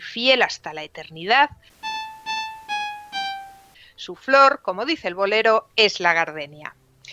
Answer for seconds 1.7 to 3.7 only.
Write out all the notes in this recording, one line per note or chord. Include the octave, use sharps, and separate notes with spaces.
A5
A5
G#5
G5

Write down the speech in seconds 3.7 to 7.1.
su flor, como dice el bolero, es la gardenia.